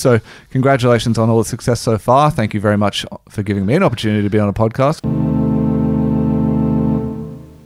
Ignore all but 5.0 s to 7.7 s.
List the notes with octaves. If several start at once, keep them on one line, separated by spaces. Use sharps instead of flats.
D#2 C3 A3